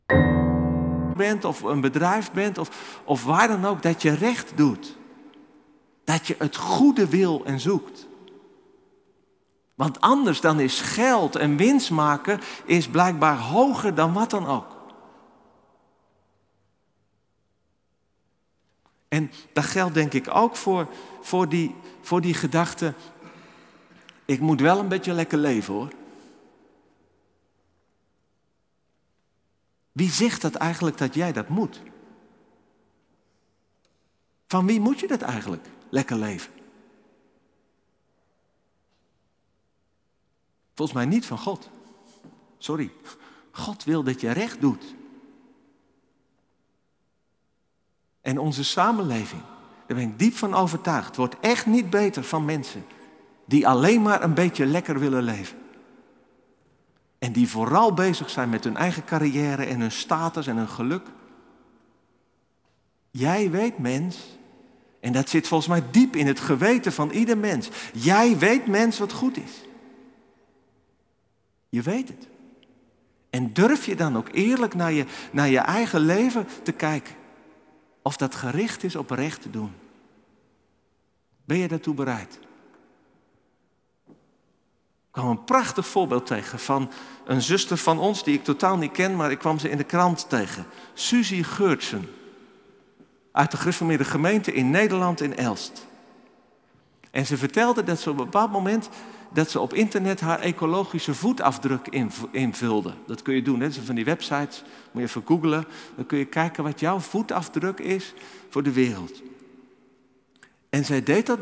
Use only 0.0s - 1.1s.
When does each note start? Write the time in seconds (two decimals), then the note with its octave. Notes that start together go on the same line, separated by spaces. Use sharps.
0.10 E2 D3 C5 A#6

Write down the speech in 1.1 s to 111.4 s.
bent of een bedrijf bent of, of waar dan ook. Dat je recht doet. Dat je het goede wil en zoekt. Want anders dan is geld en winst maken is blijkbaar hoger dan wat dan ook. En dat geldt denk ik ook voor, voor, die, voor die gedachte, ik moet wel een beetje lekker leven hoor. Wie zegt dat eigenlijk dat jij dat moet? Van wie moet je dat eigenlijk, lekker leven? Volgens mij niet van God. Sorry. God wil dat je recht doet. En onze samenleving, daar ben ik diep van overtuigd, wordt echt niet beter van mensen die alleen maar een beetje lekker willen leven. En die vooral bezig zijn met hun eigen carrière en hun status en hun geluk. Jij weet, mens, en dat zit volgens mij diep in het geweten van ieder mens. Jij weet, mens, wat goed is. Je weet het. En durf je dan ook eerlijk naar je, naar je eigen leven te kijken? Of dat gericht is op recht te doen. Ben je daartoe bereid? Ik kwam een prachtig voorbeeld tegen van een zuster van ons die ik totaal niet ken, maar ik kwam ze in de krant tegen. Suzy Geurtsen. Uit de gereformeerde gemeente in Nederland in Elst. En ze vertelde dat ze op een bepaald moment dat ze op internet haar ecologische voetafdruk invulde. Dat kun je doen, hè? van die websites, moet je even googlen. Dan kun je kijken wat jouw voetafdruk is voor de wereld. En zij deed dat